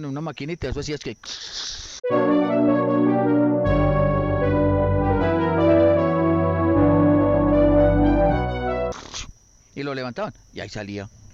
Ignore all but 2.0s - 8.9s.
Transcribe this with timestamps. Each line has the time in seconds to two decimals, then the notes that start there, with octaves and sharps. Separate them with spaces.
2.03 B4
2.09 B2 F#3 A#3 D4 C#5
2.28 D5
2.41 F#5
2.48 E5
2.67 C#5
2.87 C#5
3.06 G4
3.25 A#4
3.63 G1 F#2 D3 G3 C#5
4.41 B4
5.01 G4
5.09 A#4
5.18 F#2 E3 B3 E4 B4
5.38 A#4
5.57 D5
5.67 E5
5.76 D5
5.96 C#5
6.73 G1 G2 E3 B3 D4
7.45 C#5
7.51 D5
7.76 F#5
8.02 G5
8.27 B1 B2 F#3 B3 F#5
8.47 F#5
8.67 E5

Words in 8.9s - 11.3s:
y lo levantaban y ahí salía